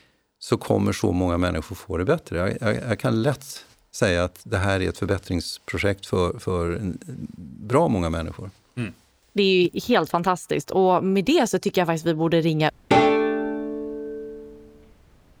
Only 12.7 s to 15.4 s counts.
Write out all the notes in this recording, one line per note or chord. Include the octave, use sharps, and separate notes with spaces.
A3 D4 G4 A4